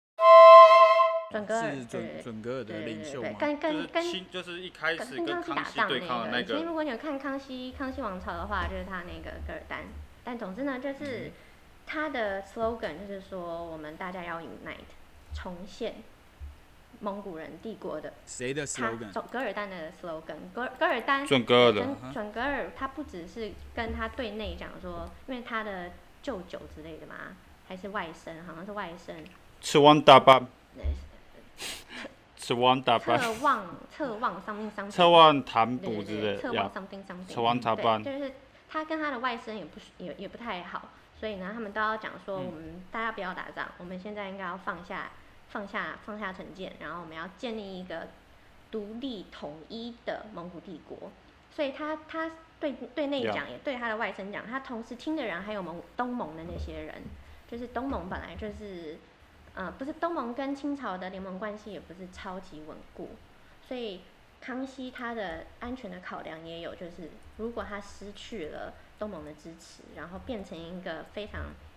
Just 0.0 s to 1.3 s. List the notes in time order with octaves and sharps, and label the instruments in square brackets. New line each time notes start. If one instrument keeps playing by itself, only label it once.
[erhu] E5 [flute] C6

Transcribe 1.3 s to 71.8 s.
准噶尔，是准准噶尔的领袖吗？跟跟跟就是一开始跟康熙打仗的那个，所以如果你有看康熙康熙王朝的话，就是他那个噶尔丹，但总之呢，就是 他的 slogan 就是说我们大家要 unite，重现。蒙古人帝国的谁的 slogan？噶尔丹的 slogan，噶噶尔丹准噶尔的准噶尔，他不只是跟他对内讲说，因为他的舅舅之类的嘛，还是外甥，好像是外甥。吃完大班。赤王大班。侧望侧望 something something。侧望谈补之类的。侧望 something something。赤王大班。就是他跟他的外甥也不也也不太好，所以呢，他们都要讲说，我们大家不要打仗，我们现在应该要放下。放下放下成见，然后我们要建立一个独立统一的蒙古帝国。所以他他对对内讲，也对他的外甥讲，他同时听的人还有蒙东盟的那些人，就是东盟本来就是，呃，不是东蒙跟清朝的联盟关系也不是超级稳固，所以康熙他的安全的考量也有，就是如果他失去了东蒙的支持，然后变成一个非常